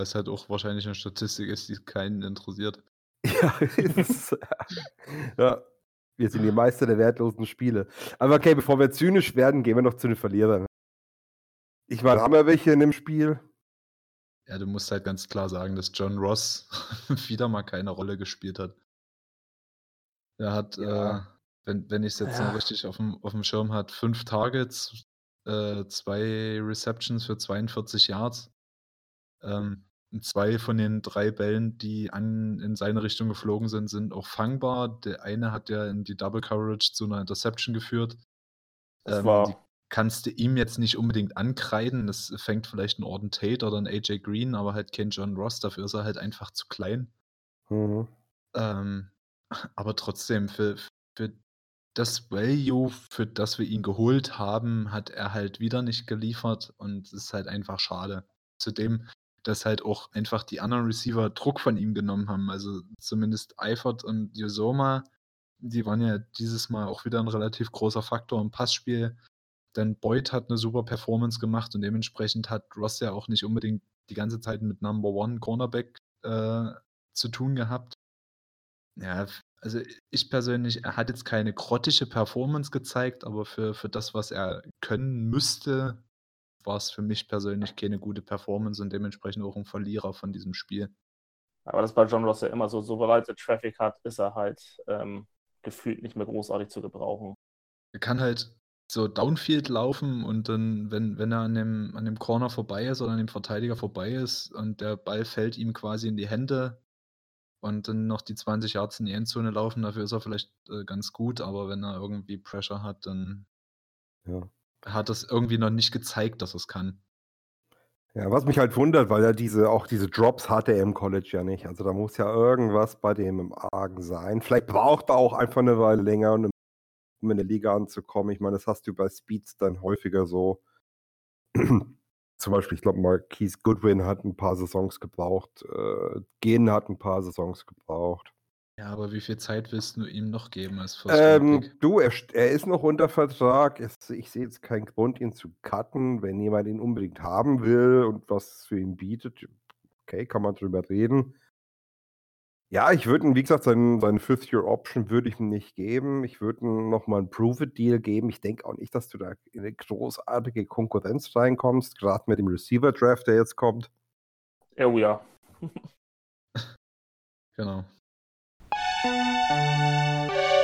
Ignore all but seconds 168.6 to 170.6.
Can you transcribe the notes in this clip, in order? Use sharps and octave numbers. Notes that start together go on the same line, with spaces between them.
F#5 G#5 A5
B3
D3
G4 C#5 D5 F#5